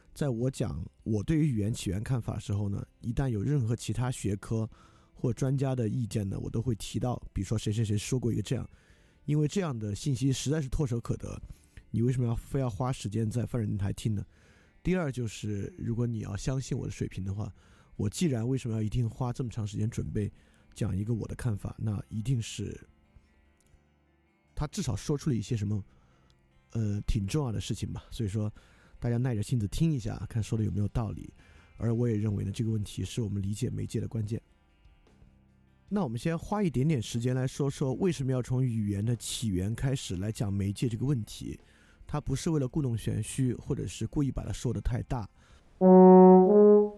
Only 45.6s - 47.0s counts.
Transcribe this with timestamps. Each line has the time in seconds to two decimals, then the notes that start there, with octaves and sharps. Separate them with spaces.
45.82 F#3
46.47 G#3